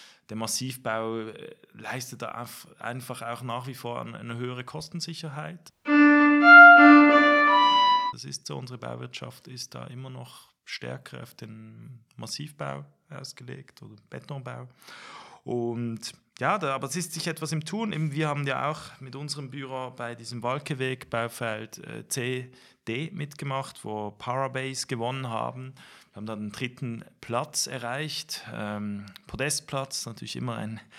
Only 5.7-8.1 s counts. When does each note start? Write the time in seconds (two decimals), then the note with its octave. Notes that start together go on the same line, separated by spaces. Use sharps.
5.86 D4
6.42 F5
6.78 D4
7.11 D5
7.49 B5